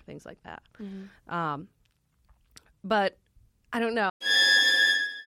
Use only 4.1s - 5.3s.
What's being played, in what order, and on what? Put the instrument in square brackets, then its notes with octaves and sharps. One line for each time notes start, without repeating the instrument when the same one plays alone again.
[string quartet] G#6 A6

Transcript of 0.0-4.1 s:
things like that um, but i don't know.